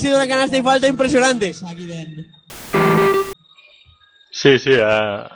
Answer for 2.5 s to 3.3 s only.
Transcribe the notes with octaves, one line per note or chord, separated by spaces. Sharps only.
A2 E3 G#3 G4
G4
G4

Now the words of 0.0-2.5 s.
sido una canasta y falta impresionante.